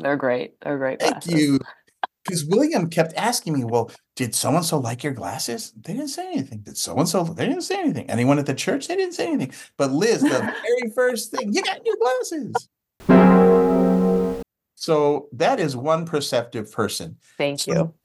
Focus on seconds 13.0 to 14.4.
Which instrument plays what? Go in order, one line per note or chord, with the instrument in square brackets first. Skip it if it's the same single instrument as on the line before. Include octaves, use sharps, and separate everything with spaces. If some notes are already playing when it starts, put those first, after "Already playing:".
[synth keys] F#3 G3 C4 G#4 A#4 E5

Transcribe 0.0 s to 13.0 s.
They're great. They're great. Thank glasses. you. Because William kept asking me, well, did so and so like your glasses? They didn't say anything. Did so and so? They didn't say anything. Anyone at the church? They didn't say anything. But Liz, the very first thing, you got new glasses.